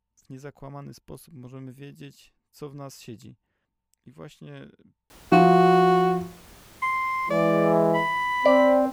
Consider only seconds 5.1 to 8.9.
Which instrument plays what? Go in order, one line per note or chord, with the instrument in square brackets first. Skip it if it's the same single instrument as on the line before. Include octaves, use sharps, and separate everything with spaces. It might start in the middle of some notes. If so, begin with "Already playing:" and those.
[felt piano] F3 [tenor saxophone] F#4
[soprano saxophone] C6
[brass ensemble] E3 G#3 [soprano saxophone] D5
[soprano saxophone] B5
[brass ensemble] C4 [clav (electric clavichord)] D5